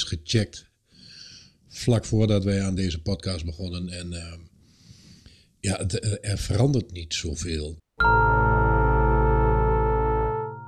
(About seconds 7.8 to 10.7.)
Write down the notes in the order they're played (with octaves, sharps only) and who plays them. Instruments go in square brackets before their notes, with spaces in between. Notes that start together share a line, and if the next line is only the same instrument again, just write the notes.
[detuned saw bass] A1 [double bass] A2 C3 [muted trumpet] A4 [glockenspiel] A#5 F6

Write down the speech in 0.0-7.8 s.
gecheckt. Vlak voordat wij aan deze podcast begonnen. En uh, ja, het, er verandert niet zoveel.